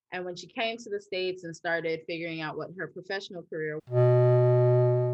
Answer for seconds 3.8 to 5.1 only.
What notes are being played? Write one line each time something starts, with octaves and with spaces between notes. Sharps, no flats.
B2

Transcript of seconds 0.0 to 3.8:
And when she came to the States and started figuring out what her professional career